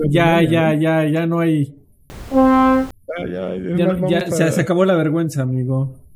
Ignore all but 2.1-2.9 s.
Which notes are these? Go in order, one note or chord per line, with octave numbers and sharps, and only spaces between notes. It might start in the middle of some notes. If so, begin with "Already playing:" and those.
C4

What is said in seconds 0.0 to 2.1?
Ya, ya, ya, ya no hay.